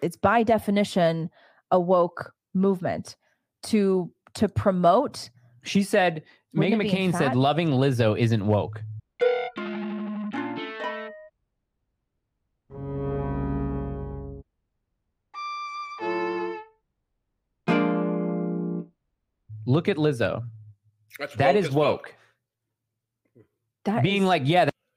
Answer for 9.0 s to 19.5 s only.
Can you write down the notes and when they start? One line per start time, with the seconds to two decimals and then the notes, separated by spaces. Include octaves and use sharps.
9.21 A#4 B4 F5 F#5
9.57 G#3 A3 F4
10.33 A#2 C#4 D4 F4
10.58 A3
10.80 D#5 B5
12.72 F#1 C2 C#3
15.35 D6
16.01 A2 F#3 F4 A4
17.68 F3 G#3 A#3 D4 D5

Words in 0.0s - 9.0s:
It's by definition a woke movement to to promote. She said, Meghan McCain said. Loving Lizzo isn't woke.